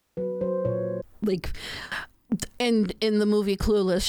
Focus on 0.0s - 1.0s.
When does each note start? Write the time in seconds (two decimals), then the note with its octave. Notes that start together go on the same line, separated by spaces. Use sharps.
0.17 F#3 B4
0.41 F#3 C5
0.65 A#2 C#5